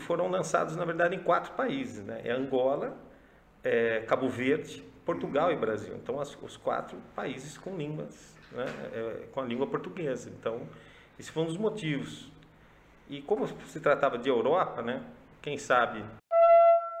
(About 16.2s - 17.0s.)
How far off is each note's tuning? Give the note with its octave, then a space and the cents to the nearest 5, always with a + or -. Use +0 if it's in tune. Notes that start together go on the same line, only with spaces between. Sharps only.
E5 +45